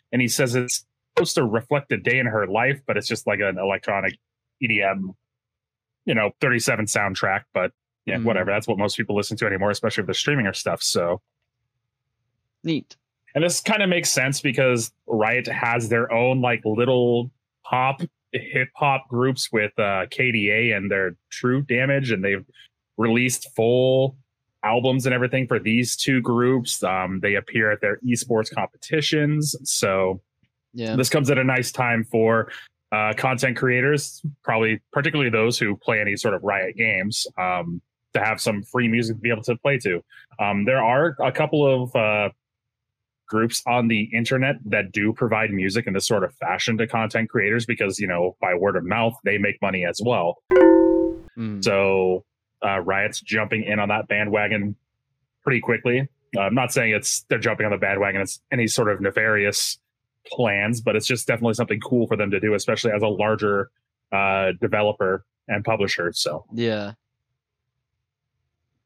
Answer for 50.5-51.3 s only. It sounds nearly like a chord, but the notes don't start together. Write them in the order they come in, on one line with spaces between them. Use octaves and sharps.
F#4 C5 E4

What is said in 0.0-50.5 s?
and he says it's supposed to reflect a day in her life, but it's just like an electronic EDM, you know, 37 soundtrack. But yeah, Mhm. whatever. That's what most people listen to anymore, especially if they're streaming or stuff. So Neat. and this kind of makes sense because Riot has their own like little pop hip hop groups with uh, KDA and their True Damage, and they've released full albums and everything for these two groups. Um, they appear at their esports competitions. So Yeah. this comes at a nice time for uh, content creators, probably particularly those who play any sort of Riot games, um, to have some free music to be able to play to. Um, there are a couple of uh, groups on the internet that do provide music in this sort of fashion to content creators because, you know, by word of mouth, they make money as well.